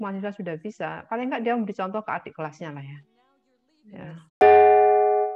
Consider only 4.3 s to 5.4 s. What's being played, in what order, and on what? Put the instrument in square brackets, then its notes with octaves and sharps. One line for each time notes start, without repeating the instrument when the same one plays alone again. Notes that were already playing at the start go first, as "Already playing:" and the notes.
[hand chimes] G#4 D#5 F#5